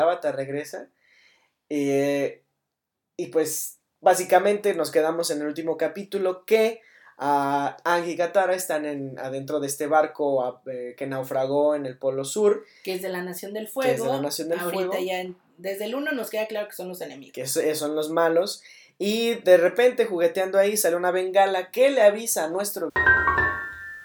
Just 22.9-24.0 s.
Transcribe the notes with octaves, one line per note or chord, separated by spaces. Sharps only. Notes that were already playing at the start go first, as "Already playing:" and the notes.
A#6
G6
F6
C#6
A6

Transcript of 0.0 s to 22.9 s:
avatar regresa. Eh, y pues básicamente nos quedamos en el último capítulo que ah, Aang y Katara están en, adentro de este barco eh, que naufragó en el Polo Sur, Que es de la Nación del Fuego. que es de la Nación del Ahorita Fuego, ya, en- desde el 1 nos queda claro que son los enemigos. que son los malos. Y de repente, jugueteando ahí, sale una bengala que le avisa a nuestro